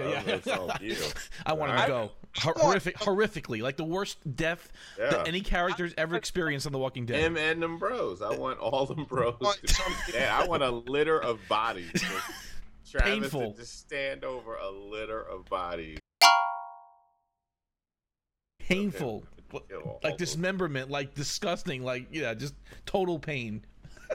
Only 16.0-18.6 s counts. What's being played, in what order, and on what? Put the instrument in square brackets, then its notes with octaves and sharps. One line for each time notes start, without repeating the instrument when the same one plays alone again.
[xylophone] F5 G5 A#5 B5 C#6 F6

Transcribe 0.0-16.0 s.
Okay, yeah. That's on you. I want him to go Hor- horrific, horrifically, like the worst death Yeah. that any character's ever experienced on The Walking Dead. Him and them bros. I want all them bros. want To some- yeah, I want a litter of bodies. Travis Painful. to just stand over a litter of bodies.